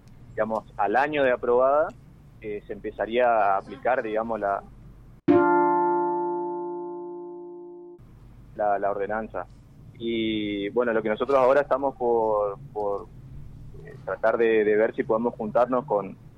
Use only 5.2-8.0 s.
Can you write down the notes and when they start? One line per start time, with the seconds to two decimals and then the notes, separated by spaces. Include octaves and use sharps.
5.28 D4 F4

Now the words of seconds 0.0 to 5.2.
digamos, al año de aprobada eh, se empezaría a aplicar, digamos, la,